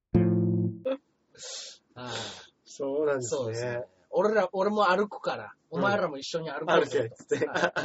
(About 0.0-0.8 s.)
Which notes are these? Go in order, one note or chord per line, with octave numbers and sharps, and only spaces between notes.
A2 F3